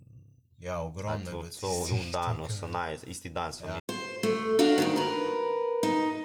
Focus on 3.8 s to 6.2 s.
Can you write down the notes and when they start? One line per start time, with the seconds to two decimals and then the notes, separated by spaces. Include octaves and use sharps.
3.89 C5
4.23 A3
4.59 D4 F#4 F5
4.78 D2 B2 D#3
4.96 A#4 B4
5.83 D#4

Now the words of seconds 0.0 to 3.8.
Ja, ogromno je. To je un dan, 18, isti dan smo ja.